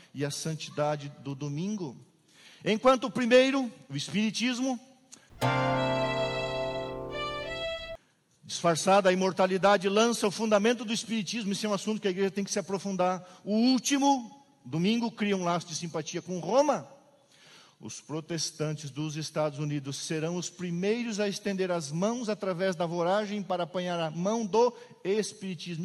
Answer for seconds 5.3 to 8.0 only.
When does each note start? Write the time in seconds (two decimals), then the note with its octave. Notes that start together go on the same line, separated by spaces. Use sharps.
5.41 C3 F3 A#3 D4 F5
5.76 E5
7.13 D5
7.47 E5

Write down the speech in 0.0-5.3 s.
e a santidade do domingo. Enquanto o primeiro, o Espiritismo,